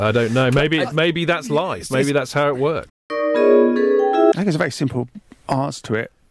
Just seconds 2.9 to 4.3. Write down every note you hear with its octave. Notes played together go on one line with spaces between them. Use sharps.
D#4 A#4 D5 C#6
B3 F4 G#4 C#5 D#5
D#4
C#4 G#4 A4 B4
G5
E4 F4 G#4 E5